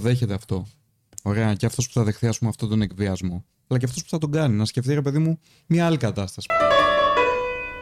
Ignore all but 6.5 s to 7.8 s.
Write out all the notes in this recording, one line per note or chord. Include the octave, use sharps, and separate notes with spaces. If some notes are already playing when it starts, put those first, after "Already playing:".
Already playing: E5
D5
C#5
D5
C#5
B4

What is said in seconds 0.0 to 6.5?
δέχεται αυτό. Ωραία, και αυτός που θα δεχθεί, ας πούμε, αυτόν τον εκβιασμό. Αλλά και αυτός που θα τον κάνει. Να σκεφτεί, ρε παιδί μου, μια άλλη κατάσταση.